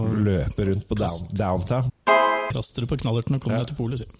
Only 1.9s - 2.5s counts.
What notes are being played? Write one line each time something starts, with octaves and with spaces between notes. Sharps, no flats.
E4 G#4 C5 C6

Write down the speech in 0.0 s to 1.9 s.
Løpe rundt på down, downtown.